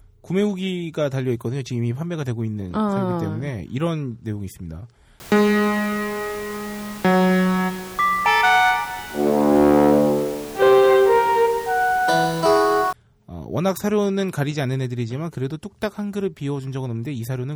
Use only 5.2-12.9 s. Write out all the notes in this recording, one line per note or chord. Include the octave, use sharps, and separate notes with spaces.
G#3
F#3
D6 B6
A4 G#5 A#5 D7
F#5
D2
G4 C5
A#4
F#5
E3 B4 D5
E4 F#4 G#4